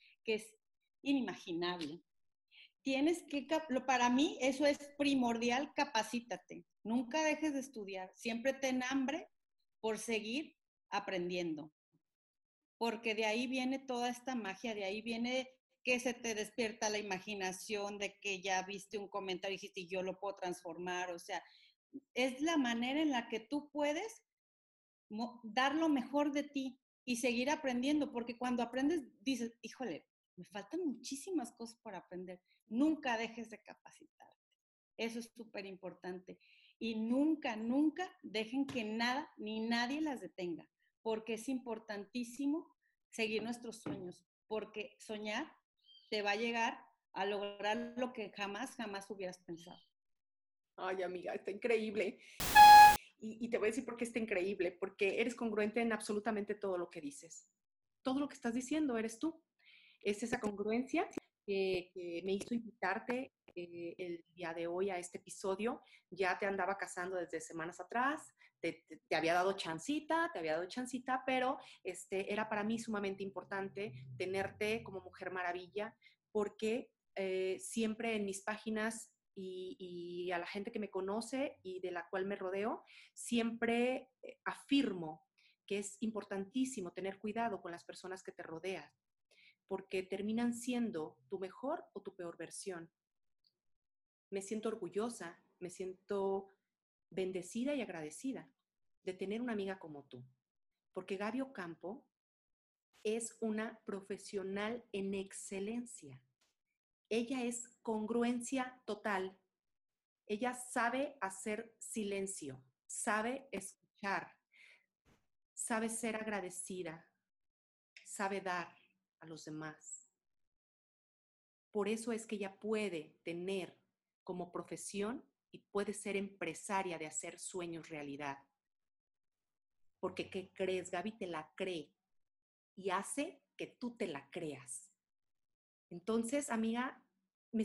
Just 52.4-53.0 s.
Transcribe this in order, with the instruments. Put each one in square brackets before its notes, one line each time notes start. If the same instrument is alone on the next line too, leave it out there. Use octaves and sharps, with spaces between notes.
[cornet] G#5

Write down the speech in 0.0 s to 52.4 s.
que es inimaginable. Tienes que, para mí eso es primordial, capacítate. Nunca dejes de estudiar, siempre ten hambre por seguir aprendiendo porque de ahí viene toda esta magia, de ahí viene que se te despierta la imaginación de que ya viste un comentario y dijiste, yo lo puedo transformar, o sea, es la manera en la que tú puedes dar lo mejor de ti y seguir aprendiendo, porque cuando aprendes dices, híjole, me faltan muchísimas cosas por aprender. Nunca dejes de capacitarte. Eso es súper importante. Y nunca, nunca dejen que nada ni nadie las detenga porque es importantísimo seguir nuestros sueños, porque soñar te va a llegar a lograr lo que jamás, jamás hubieras pensado. Ay, amiga, está increíble.